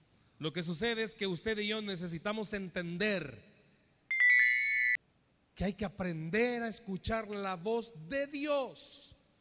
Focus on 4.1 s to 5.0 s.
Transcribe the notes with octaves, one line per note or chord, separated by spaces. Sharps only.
C7
B6
C#7
A6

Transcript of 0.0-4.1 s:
Lo que sucede es que usted y yo necesitamos entender